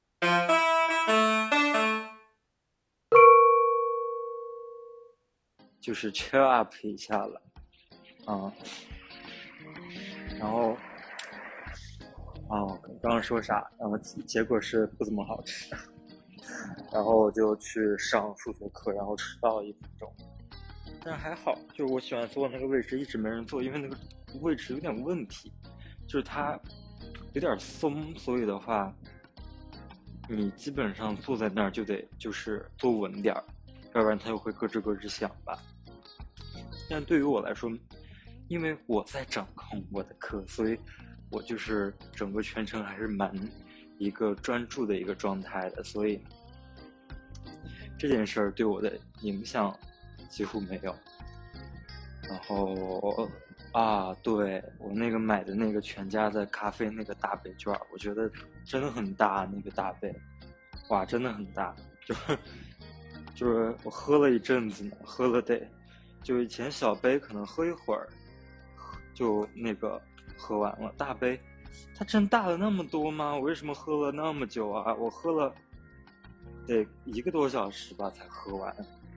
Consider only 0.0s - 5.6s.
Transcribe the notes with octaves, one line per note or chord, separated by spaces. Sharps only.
F3
E4
E4
A3
D4
A3
A#4 B4 C#6 D7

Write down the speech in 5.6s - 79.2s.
就是 cheer up 一下了。啊。然后，哦，刚刚说啥？然后结果是不怎么好吃。然后我就去上数学课，然后迟到了一分钟。但还好，就是我喜欢坐那个位置，一直没人坐，因为那个位置有点问题，就是它有点松，所以的话，你基本上坐在那儿就得就是坐稳点儿，要不然它又会咯吱咯吱响吧。但对于我来说，因为我在掌控我的课，所以我就是整个全程还是蛮一个专注的一个状态的，所以这件事儿对我的影响几乎没有。然后啊，对我那个买的那个全家的咖啡那个大杯券，我觉得真的很大，那个大杯，哇，真的很大，就就是我喝了一阵子呢，喝了得，就以前小杯可能喝一会儿。就那个喝完了大杯，它真大了那么多吗？我为什么喝了那么久啊？我喝了得一个多小时吧才喝完，